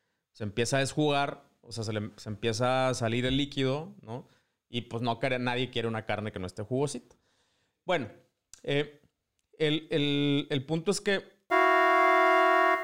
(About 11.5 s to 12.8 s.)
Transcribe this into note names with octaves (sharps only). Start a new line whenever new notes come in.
E4 F#4 F5